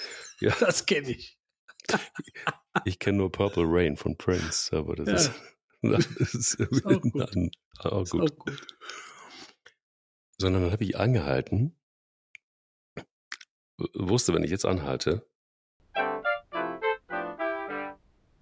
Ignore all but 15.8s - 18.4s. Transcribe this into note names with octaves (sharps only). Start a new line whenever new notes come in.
G2 D3 A3 C4 E5 G5
D5 F5
C3 F3 A3 E4 B4 D5
A4 C5
A2 F3 B3 D4 G4 B4
E4 G4
G2 D3 G3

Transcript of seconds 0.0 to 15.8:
Ja. Das kenne ich. Ich kenne nur Purple Rain von Prince, aber das ja. ist, das ist, ist auch gut. Dann, auch gut. Ist auch gut sondern dann habe ich angehalten, wusste, wenn ich jetzt anhalte